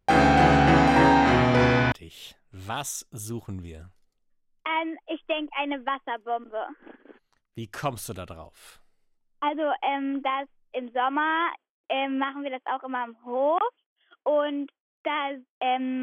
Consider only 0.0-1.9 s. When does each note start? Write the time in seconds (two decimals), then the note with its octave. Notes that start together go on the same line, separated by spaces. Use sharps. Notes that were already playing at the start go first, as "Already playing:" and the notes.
0.08 D2 C#3 E3 G5
0.37 D2 C#3 E3 F#5
0.67 E2 C#3 E3
0.87 G5
0.96 E2 C#3 E3 A#5
1.25 C#2 B2
1.54 C#2 B2 B4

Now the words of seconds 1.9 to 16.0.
dich. Was suchen wir? Ähm, ich denke eine Wasserbombe. Wie kommst du da drauf? Also, ähm, das im Sommer ähm, machen wir das auch immer im Hof und da ähm,